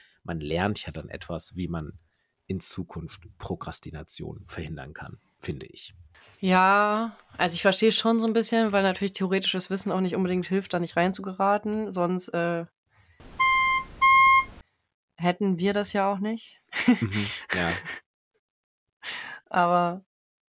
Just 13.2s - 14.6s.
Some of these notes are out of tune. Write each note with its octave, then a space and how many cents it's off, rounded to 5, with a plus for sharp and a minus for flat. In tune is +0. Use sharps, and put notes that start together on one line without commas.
C6 +10
C6 +35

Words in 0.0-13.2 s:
man lernt ja dann etwas, wie man in Zukunft Prokrastination verhindern kann, finde ich. Ja, also ich verstehe schon so ein bisschen, weil natürlich theoretisches Wissen auch nicht unbedingt hilft, da nicht reinzugeraten. Sonst äh,